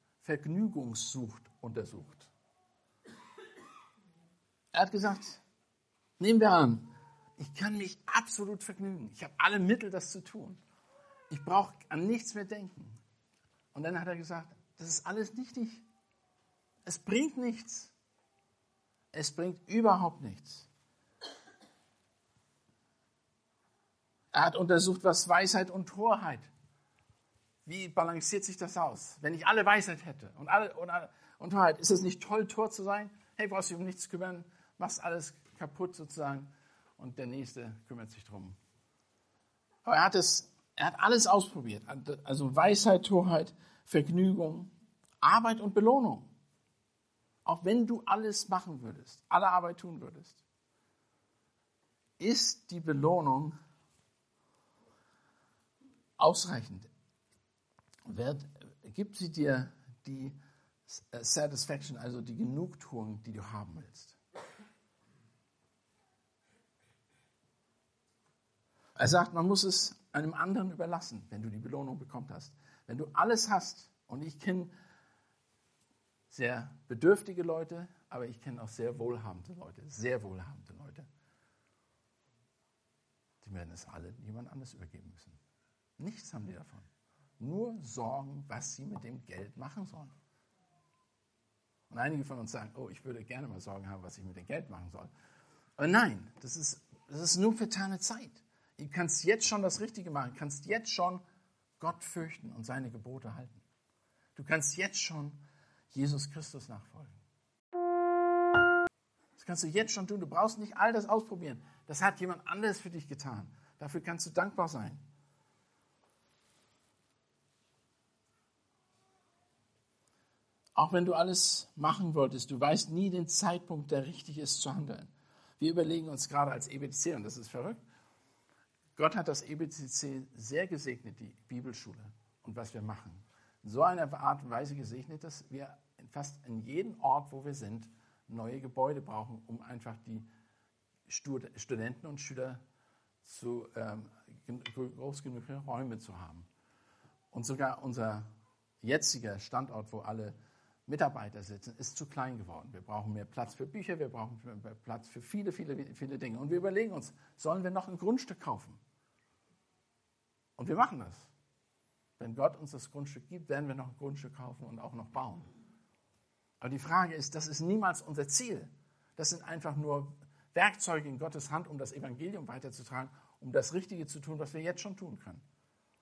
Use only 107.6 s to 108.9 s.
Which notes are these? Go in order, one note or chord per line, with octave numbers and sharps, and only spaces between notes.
F4
F6